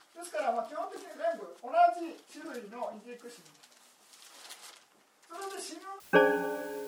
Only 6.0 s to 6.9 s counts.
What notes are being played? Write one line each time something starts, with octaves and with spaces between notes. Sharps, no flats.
C#4 D4 G#4 C5 D5 A5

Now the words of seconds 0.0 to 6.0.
ですからまあ基本的に全部同じ種類の異軸心それで死ぬ